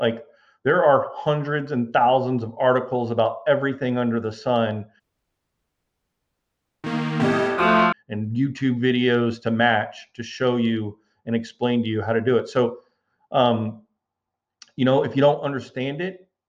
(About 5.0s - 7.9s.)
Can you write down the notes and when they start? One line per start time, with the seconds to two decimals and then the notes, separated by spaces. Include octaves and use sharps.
6.84 D#3 A#3
7.20 A2 G3 B3 G4 D#5
7.58 F3 A3 F#4 D#6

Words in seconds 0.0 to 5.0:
Like, there are hundreds and thousands of articles about everything under the sun